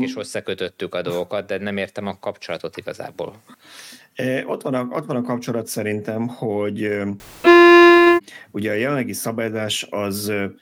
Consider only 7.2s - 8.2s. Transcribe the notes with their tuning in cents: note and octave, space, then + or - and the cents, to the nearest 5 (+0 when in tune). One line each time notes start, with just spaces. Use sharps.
F4 -15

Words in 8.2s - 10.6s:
ugye a jelenlegi szabályozás az